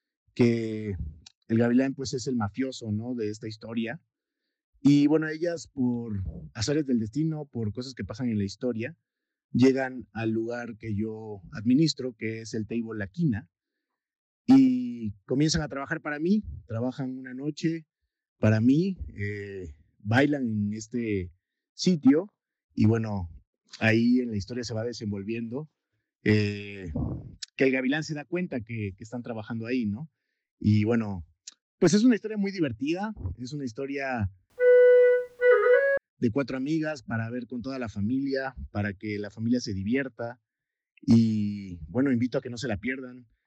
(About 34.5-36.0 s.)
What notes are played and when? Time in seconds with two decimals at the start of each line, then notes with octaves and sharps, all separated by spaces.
34.60 B4
35.41 B4
35.52 G#4
35.63 B4
35.73 C#5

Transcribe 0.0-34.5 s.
que el gavilán pues es el mafioso, ¿no? De esta historia. Y bueno, ellas por azares del destino, por cosas que pasan en la historia, llegan al lugar que yo administro, que es el Table La y comienzan a trabajar para mí, trabajan una noche para mí, eh, bailan en este sitio y bueno, ahí en la historia se va desenvolviendo eh, que el gavilán se da cuenta que, están trabajando ahí, ¿no? Y bueno, pues es una historia muy divertida, es una historia